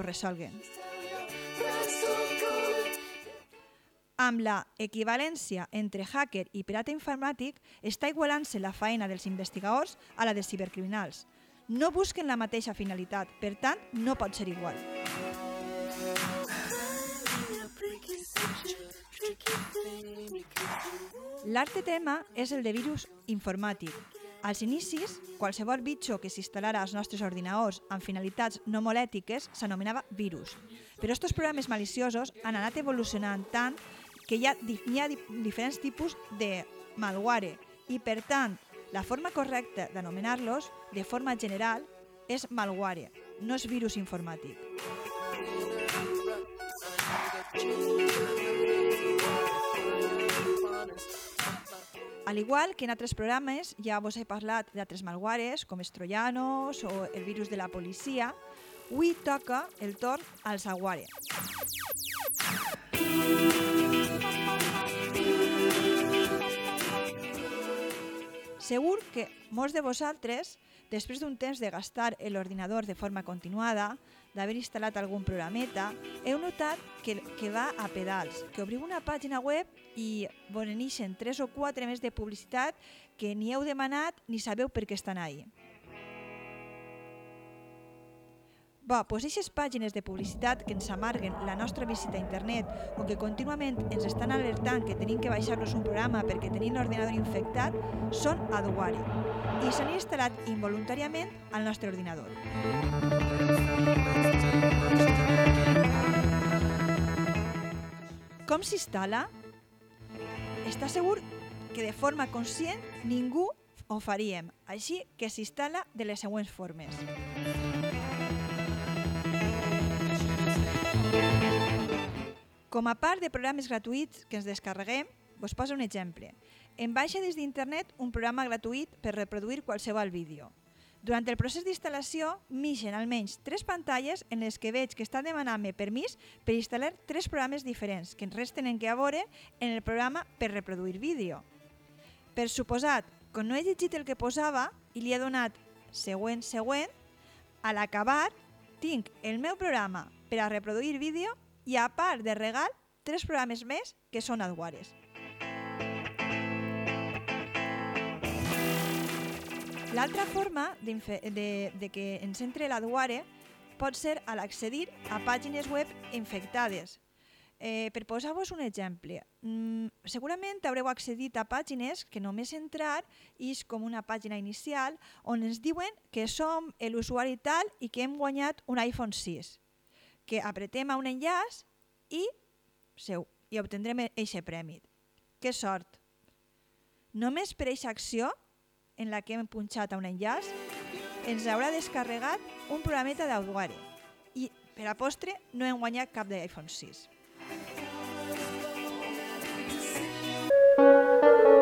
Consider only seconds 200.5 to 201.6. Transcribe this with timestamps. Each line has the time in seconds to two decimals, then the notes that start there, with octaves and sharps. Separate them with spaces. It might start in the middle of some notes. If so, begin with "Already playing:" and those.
Already playing: C#5
200.77 C#4 B4
201.22 D4 A#4
201.38 A4
201.45 C#4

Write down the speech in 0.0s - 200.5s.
ho resolguen. Amb la equivalència entre hacker i pirata informàtic està igualant-se la faena dels investigadors a la dels cibercriminals. No busquen la mateixa finalitat, per tant, no pot ser igual. L'altre tema és el de virus informàtic. Als inicis, qualsevol bitxo que s'instal·lara als nostres ordinadors amb finalitats no molt ètiques s'anomenava virus. Però aquests programes maliciosos han anat evolucionant tant que hi ha, hi ha diferents tipus de malware i, per tant, la forma correcta d'anomenar-los, de forma general, és malware, no és virus informàtic. Al igual que en altres programes, ja vos he parlat d'altres malwares, com els troianos o el virus de la policia, avui toca el torn al saguare. Segur que molts de vosaltres, després d'un temps de gastar l'ordinador de forma continuada, d'haver instal·lat algun programeta, heu notat que, que va a pedals, que obriu una pàgina web i vos n'ixen 3 o 4 més de publicitat que ni heu demanat ni sabeu per què estan ahí. Bé, doncs aquestes pàgines de publicitat que ens amarguen la nostra visita a internet o que contínuament ens estan alertant que tenim que baixar-nos un programa perquè tenim l'ordinador infectat són adware i s'han instal·lat involuntàriament al nostre ordinador. Com s'instal·la? Està segur que de forma conscient ningú ho faríem, així que s'instal·la de les següents formes. Com a part de programes gratuïts que ens descarreguem, vos poso un exemple. Em baixa des d'internet un programa gratuït per reproduir qualsevol vídeo. Durant el procés d'instal·lació, m'ixen almenys tres pantalles en les que veig que està demanant-me permís per instal·lar tres programes diferents que res tenen que a veure en el programa per reproduir vídeo. Per suposat, quan no he llegit el que posava i li he donat següent, següent, a l'acabar tinc el meu programa per a reproduir vídeo i a part de regal, tres programes més que són adwares. L'altra forma de, de, de que ens entre l'adware pot ser a l'accedir a pàgines web infectades. Eh, per posar-vos un exemple, mm, segurament haureu accedit a pàgines que només entrar és com una pàgina inicial on ens diuen que som l'usuari tal i que hem guanyat un iPhone 6 que apretem a un enllaç i, seu, i obtendrem aquest premi. Que sort! Només per aquesta acció, en la que hem punxat a un enllaç, ens haurà descarregat un programeta d'Audware i, per a postre, no hem guanyat cap d'iPhone 6.